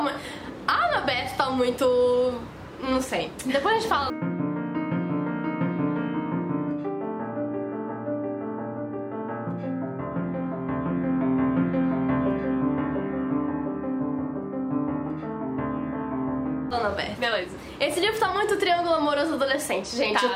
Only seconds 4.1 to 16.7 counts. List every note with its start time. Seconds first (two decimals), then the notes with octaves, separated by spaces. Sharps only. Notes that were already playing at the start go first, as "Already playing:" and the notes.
Already playing: A#3 D#4
4.22 F3
4.39 D3
4.56 A#3
4.75 D#4
4.91 F3
5.09 D3
5.26 A#3
5.44 D#4
5.61 F3
5.79 D3
5.96 A#3
6.14 D#4
6.32 F3
6.49 D3
6.67 D4
6.84 G4
7.01 A3
7.19 A#2
7.36 D4
7.54 G4
7.72 A3
7.89 A#2
8.06 D4
8.24 G4
8.41 A3
8.58 A#2
8.76 D4
8.93 G4
9.11 A3
9.28 A#2
9.47 F3
9.63 C4
9.82 C3
9.99 D2
10.16 F3
10.34 C4
10.51 C3
10.68 D2
10.86 F3
11.04 C4
11.21 C3
11.38 D2
11.56 F3
11.73 C4
11.91 C3
12.09 D2
12.26 G3
12.44 C4
12.61 D3
12.78 D#2
12.95 G3
13.13 C4
13.30 D3
13.48 D#2
13.66 G3
13.83 C4
14.01 D3
14.18 D#2
14.35 G3
14.53 C4
14.71 D3
14.88 D#2
15.06 D#3
15.23 A3
15.41 C3
15.58 D2
15.76 D#3
15.93 A3
16.11 C3
16.27 D2
16.45 D#3